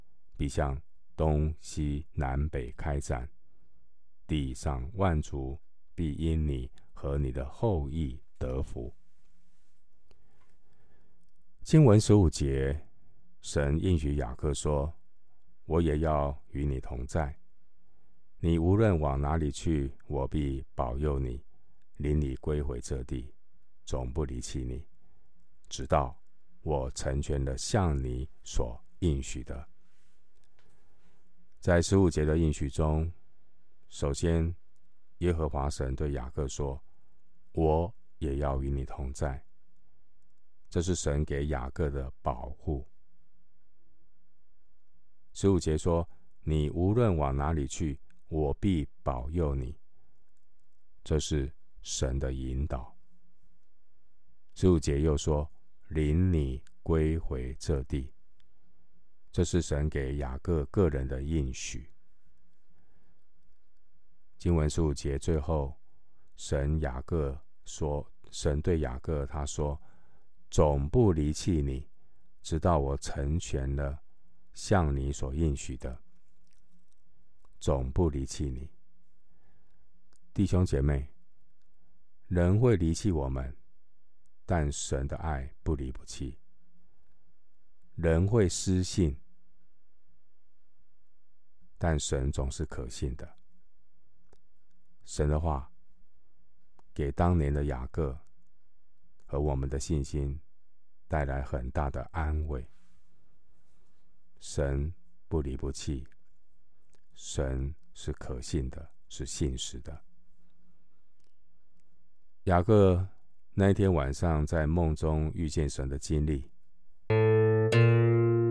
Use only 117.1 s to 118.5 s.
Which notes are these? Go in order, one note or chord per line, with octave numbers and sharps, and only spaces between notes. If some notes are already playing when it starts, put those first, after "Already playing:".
Already playing: A2
A#2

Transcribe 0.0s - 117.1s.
必向东西南北开展，地上万族必因你。”和你的后裔得福。经文十五节，神应许雅各说：“我也要与你同在，你无论往哪里去，我必保佑你，领你归回这地，总不离弃你，直到我成全了向你所应许的。”在十五节的应许中，首先，耶和华神对雅各说。我也要与你同在，这是神给雅各的保护。十五节说：“你无论往哪里去，我必保佑你。”这是神的引导。十五节又说：“领你归回这地。”这是神给雅各个人的应许。经文十五节最后，神雅各。说，神对雅各他说：“总不离弃你，直到我成全了向你所应许的。总不离弃你，弟兄姐妹，人会离弃我们，但神的爱不离不弃。人会失信，但神总是可信的。神的话。”给当年的雅各和我们的信心带来很大的安慰。神不离不弃，神是可信的，是信实的。雅各那一天晚上在梦中遇见神的经历，